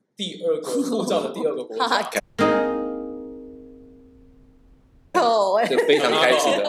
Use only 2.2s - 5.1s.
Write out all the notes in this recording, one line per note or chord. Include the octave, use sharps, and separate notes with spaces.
A#3 C4 D#4 G#4